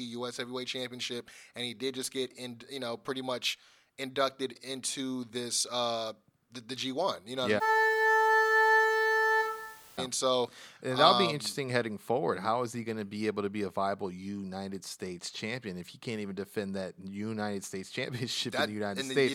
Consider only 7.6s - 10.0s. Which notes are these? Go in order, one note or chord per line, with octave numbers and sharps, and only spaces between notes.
A4 A5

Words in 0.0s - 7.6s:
US Heavyweight Championship and he did just get in you know pretty much inducted into this uh the, the G1 you know what Yeah.